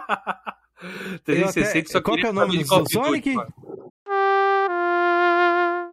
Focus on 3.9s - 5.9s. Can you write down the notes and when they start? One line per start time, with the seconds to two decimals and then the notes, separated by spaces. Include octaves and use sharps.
4.09 G4
4.68 F4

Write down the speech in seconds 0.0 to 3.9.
360 até... só Qual que é o nome do Sonic?